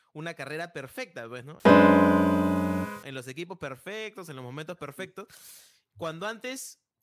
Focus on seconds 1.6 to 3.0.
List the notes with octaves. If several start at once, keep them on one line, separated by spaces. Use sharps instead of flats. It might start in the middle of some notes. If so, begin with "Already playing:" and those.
F#2 G#3 D4 B4 C5